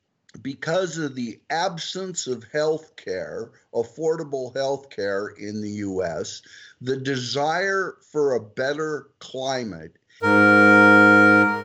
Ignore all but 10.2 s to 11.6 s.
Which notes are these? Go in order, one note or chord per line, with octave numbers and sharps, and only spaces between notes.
G#2 A#4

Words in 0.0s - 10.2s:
because of the absence of health care, affordable health care in the US, the desire for a better climate,